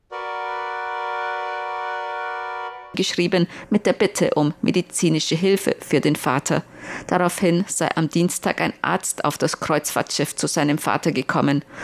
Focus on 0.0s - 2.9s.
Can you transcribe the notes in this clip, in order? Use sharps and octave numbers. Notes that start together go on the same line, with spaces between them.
F#4 A#4 B4 D5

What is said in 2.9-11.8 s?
geschrieben mit der Bitte um medizinische Hilfe für den Vater. Daraufhin sei am Dienstag ein Arzt auf das Kreuzfahrtschiff zu seinem Vater gekommen.